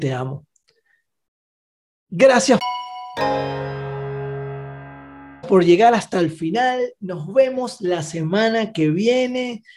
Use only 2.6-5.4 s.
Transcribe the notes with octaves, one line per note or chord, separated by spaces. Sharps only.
F#5 B5 F#7
C#2 F#2 C#3 A#4 C5 C#5 D#5 G#5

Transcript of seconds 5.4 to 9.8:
por llegar hasta el final. Nos vemos la semana que viene.